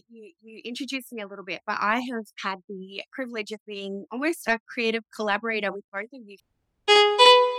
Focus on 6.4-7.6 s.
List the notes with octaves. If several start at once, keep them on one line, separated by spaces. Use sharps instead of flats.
G#4
B4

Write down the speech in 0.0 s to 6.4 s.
you, you introduced me a little bit, but I have had the privilege of being almost a creative collaborator with both of you